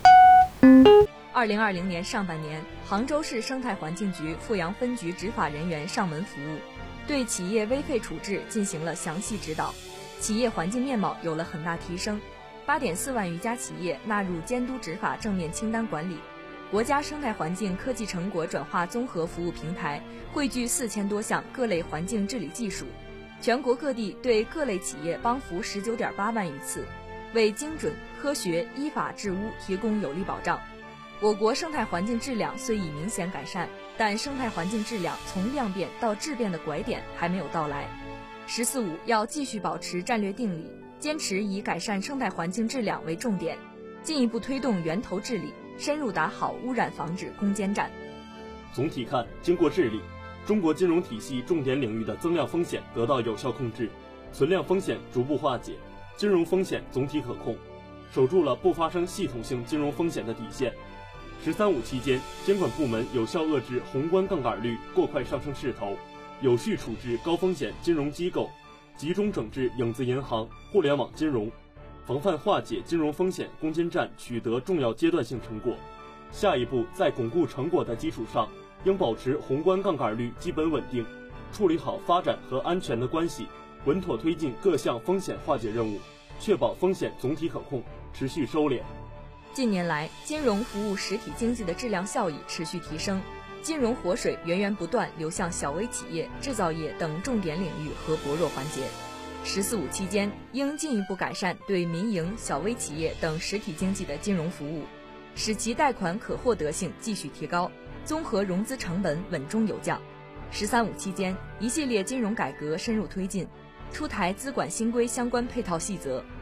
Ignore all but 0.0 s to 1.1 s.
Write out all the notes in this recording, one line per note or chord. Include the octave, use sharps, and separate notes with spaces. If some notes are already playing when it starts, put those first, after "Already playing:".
F#5
C4
G#4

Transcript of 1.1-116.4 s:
二零二零年上半年，杭州市生态环境局富阳分局执法人员上门服务，对企业危废处置进行了详细指导，企业环境面貌有了很大提升，八点四万余家企业纳入监督执法正面清单管理。国家生态环境科技成果转化综合服务平台汇聚四千多项各类环境治理技术，全国各地对各类企业帮扶十九点八万余次，为精准、科学、依法治污提供有力保障。我国生态环境质量虽已明显改善，但生态环境质量从量变到质变的拐点还没有到来。“十四五”要继续保持战略定力，坚持以改善生态环境质量为重点，进一步推动源头治理。深入打好污染防治攻坚战。总体看，经过治理，中国金融体系重点领域的增量风险得到有效控制，存量风险逐步化解，金融风险总体可控。守住了不发生系统性金融风险的底线。“十三五”期间，监管部门有效遏制宏观杠杆率过快上升势头，有序处置高风险金融机构，集中整治影子银行、互联网金融，防范化解金融风险攻坚战取得重要阶段性成果。下一步，在巩固成果的基础上，应保持宏观杠杆率基本稳定，处理好发展和安全的关系，稳妥推进各项风险化解任务，确保风险总体可控，持续收敛。近年来，金融服务实体经济的质量效益持续提升，金融活水源源不断流向小微企业、制造业等重点领域和薄弱环节。“十四五”期间，应进一步改善对民营、小微企业等实体经济的金融服务，使其贷款可获得性继续提高，综合融资成本稳中有降。“十三五”期间，一系列金融改革深入推进，出台资管新规相关配套细则，